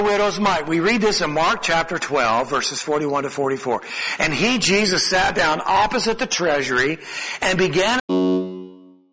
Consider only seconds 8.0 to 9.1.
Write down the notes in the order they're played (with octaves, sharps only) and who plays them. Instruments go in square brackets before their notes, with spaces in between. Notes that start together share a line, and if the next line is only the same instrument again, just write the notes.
[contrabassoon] F#2